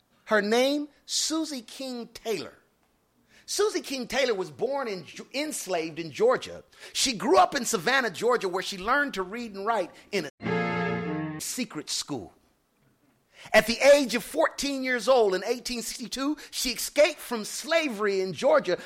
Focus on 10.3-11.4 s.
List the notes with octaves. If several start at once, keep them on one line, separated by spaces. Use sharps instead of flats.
F2 A#2 G#4 A4 F5
D#3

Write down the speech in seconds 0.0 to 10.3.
Her name, Susie King Taylor. Susie King Taylor was born in, enslaved in Georgia. She grew up in Savannah, Georgia, where she learned to read and write in a